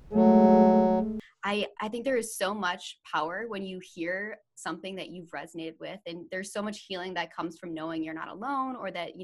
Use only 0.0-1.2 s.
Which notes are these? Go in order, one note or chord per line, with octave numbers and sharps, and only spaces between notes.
F#3 G#3 A3